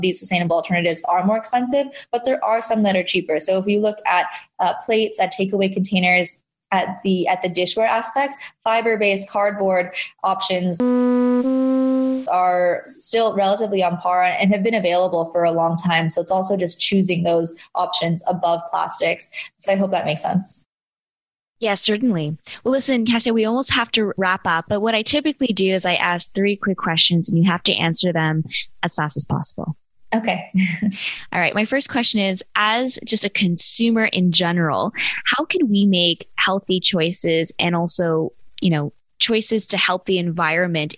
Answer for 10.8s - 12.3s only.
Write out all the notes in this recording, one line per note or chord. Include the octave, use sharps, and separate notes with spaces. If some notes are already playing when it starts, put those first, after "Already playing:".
Already playing: B3
C4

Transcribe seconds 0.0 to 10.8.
these sustainable alternatives are more expensive, but there are some that are cheaper. So if you look at uh, plates, at takeaway containers, at the at the dishware aspects fiber based cardboard options